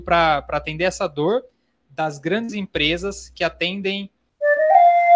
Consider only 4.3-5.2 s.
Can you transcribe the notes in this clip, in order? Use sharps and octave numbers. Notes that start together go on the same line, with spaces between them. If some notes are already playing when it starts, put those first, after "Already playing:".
D5
D#5
G5
F5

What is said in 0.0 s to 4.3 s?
para atender essa dor das grandes empresas que atendem